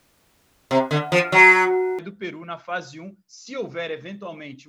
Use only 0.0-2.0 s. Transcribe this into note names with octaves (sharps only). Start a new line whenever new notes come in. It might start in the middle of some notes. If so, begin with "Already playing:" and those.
C3
D3
F3
F#3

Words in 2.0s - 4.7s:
e do Peru na fase 1. Se houver eventualmente